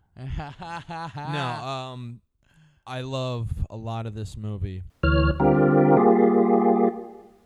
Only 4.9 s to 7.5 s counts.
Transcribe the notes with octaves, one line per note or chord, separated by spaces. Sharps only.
D2 E3 C#5 F6
D3 G3 C4 F4 G4 A#4
G3 A#3 F4 G4 G#4